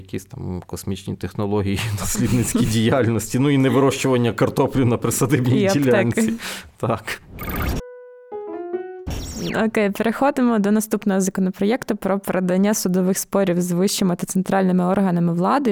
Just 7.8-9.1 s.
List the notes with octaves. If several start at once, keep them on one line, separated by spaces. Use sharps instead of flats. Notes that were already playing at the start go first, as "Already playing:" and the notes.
Already playing: B4
G#4
E4
F4
F#4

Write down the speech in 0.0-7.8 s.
якісь там космічні технології, дослідницькі діяльності, ну і не вирощування картоплі на присадибній ділянці. Так.